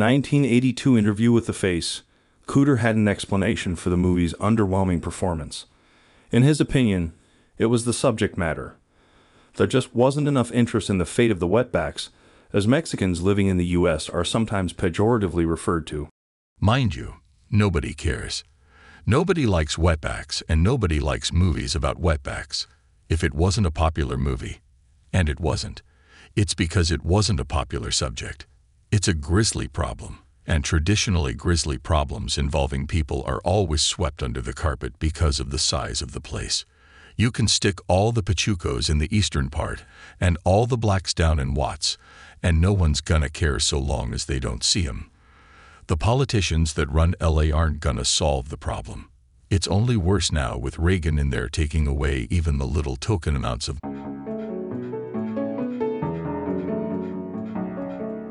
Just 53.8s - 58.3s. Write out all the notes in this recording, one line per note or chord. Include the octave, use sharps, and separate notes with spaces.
C#2
C#2
A3
F#3
B2
A4
A2
C#4
B3
A4
E2
E1
F#2
A3
F#2
F#2
A2
B1
C#4
A3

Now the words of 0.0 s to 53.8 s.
1982 interview with The Face, Cooder had an explanation for the movie's underwhelming performance. In his opinion, it was the subject matter. There just wasn't enough interest in the fate of the wetbacks, as Mexicans living in the U.S. are sometimes pejoratively referred to. Mind you, nobody cares. Nobody likes wetbacks, and nobody likes movies about wetbacks. If it wasn't a popular movie, and it wasn't, it's because it wasn't a popular subject. It's a grisly problem, and traditionally grisly problems involving people are always swept under the carpet because of the size of the place. You can stick all the Pachucos in the eastern part and all the blacks down in Watts, and no one's gonna care so long as they don't see 'em. The politicians that run LA aren't gonna solve the problem. It's only worse now with Reagan in there taking away even the little token amounts of